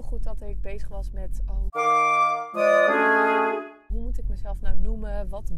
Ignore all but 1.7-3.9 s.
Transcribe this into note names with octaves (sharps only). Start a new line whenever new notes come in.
D#3 F5 D6
F3 G#3 D5 D#6
G#3 A3 C#4 D4 F#4 G#4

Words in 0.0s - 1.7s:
goed dat ik bezig was met oh,